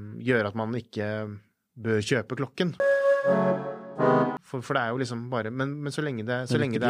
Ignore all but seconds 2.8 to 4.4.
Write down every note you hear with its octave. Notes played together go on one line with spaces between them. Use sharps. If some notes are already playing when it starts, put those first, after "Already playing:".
Already playing: C#5
C#3 F#3 A3
C3 D#3 G#3 B3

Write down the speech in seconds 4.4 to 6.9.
For, for det er jo liksom bare Men, men så, lenge det, så lenge det